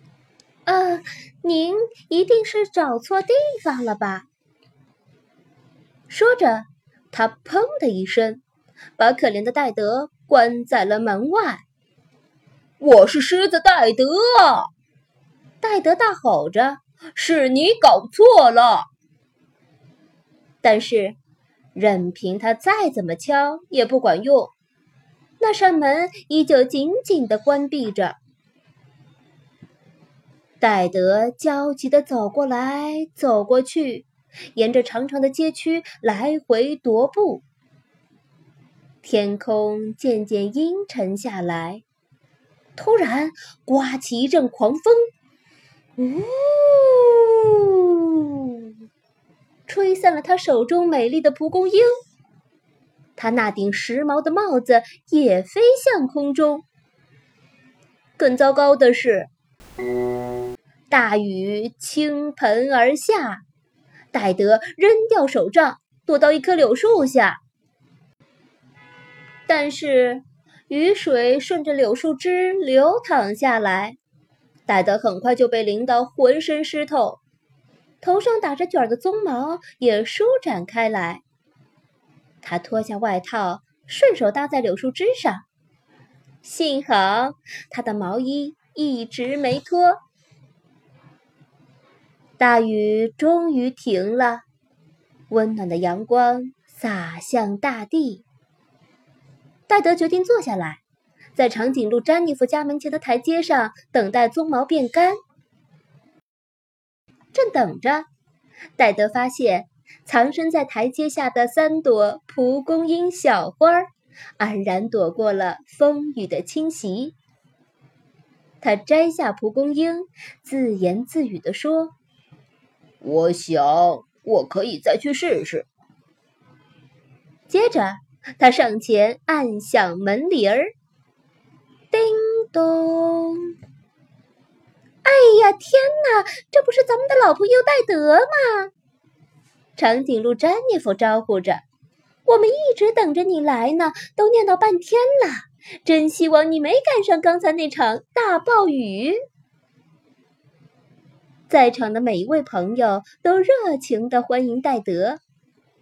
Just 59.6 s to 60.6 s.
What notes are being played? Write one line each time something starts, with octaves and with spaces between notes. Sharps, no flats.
B2 F#4 B6 C7